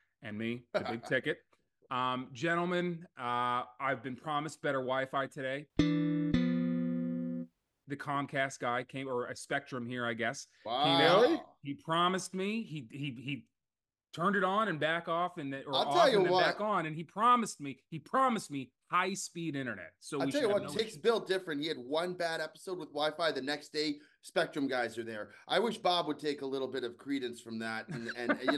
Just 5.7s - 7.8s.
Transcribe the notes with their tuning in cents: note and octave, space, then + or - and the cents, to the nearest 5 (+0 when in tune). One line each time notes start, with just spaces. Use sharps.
E3 +0 D4 +0
F3 +0 B3 +0